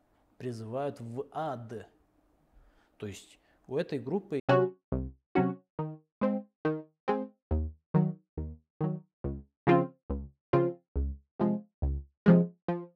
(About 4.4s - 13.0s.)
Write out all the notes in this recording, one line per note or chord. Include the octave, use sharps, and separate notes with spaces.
C3 F#3 C#4 F#4
C2
C3 F#3 C#4 F#4
D#3
G#3 C4
D#3
G#3 C4
D#2
D#3 F#3
D#2
D#3 F#3
C#2
C#3 F3 C4 F4
C#2
C#3 F3 C4 F4
C#2
C3 F3 G#3
C#2
C3 F3 G#3
F3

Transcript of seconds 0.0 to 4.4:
призывают в ад. То есть у этой группы